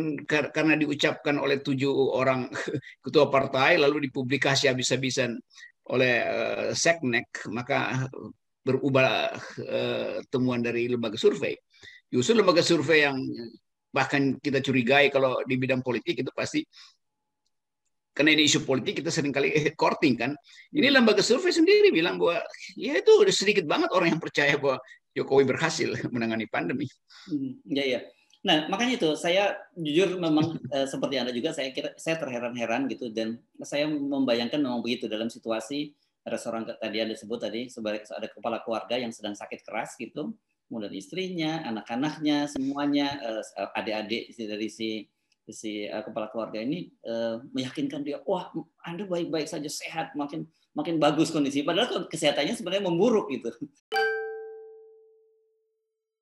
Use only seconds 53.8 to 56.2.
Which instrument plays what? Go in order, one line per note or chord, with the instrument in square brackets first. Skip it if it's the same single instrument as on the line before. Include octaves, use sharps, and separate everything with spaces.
[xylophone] A4 G5 G6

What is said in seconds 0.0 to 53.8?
kar karena diucapkan oleh tujuh orang ketua partai lalu dipublikasi habis-habisan oleh uh, seknek maka berubah uh, temuan dari lembaga survei. Justru lembaga survei yang bahkan kita curigai kalau di bidang politik itu pasti karena ini isu politik kita sering kali courting kan. Ini lembaga survei sendiri bilang bahwa ya itu udah sedikit banget orang yang percaya bahwa Jokowi berhasil menangani pandemi. Hmm, ya ya. Nah makanya itu saya jujur memang eh, seperti anda juga saya kira saya terheran-heran gitu dan saya membayangkan memang begitu dalam situasi restoran tadi anda sebut tadi sebagai ada kepala keluarga yang sedang sakit keras gitu, kemudian istrinya, anak-anaknya, semuanya eh, adik-adik dari si si uh, kepala keluarga ini uh, meyakinkan dia, wah Anda baik-baik saja sehat, makin makin bagus kondisi. Padahal kesehatannya sebenarnya memburuk gitu.